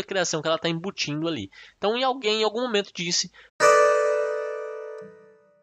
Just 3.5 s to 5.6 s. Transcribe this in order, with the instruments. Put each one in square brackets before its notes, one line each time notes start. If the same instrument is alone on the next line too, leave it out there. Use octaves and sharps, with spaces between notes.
[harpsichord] D#4 A4 B4 D5 D#5 A5